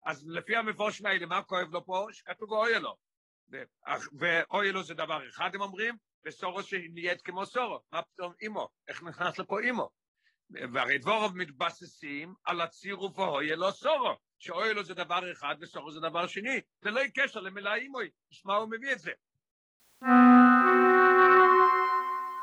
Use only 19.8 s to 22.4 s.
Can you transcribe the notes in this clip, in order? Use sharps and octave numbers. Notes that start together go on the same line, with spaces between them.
B3 C4
F#4
C6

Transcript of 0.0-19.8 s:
אז לפי המפורשים האלה, מה כואב לו פה? שכתוב אוי לו. ואוי לו זה דבר אחד, הם אומרים, וסורו שנהיית כמו סורו. מה פתאום אימו? איך נכנס לפה אימו? והרי דבורוב מתבססים על הצירוף אוי לו סורו, שאוי לו זה דבר אחד וסורו זה דבר שני. זה לא קשר למילה אימוי, נשמע הוא מביא את זה.